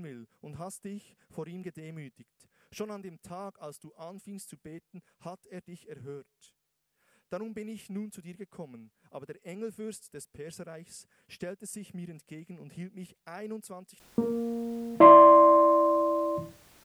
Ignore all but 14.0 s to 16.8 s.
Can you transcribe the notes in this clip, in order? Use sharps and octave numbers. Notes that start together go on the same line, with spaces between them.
A#3
E4 D5 C6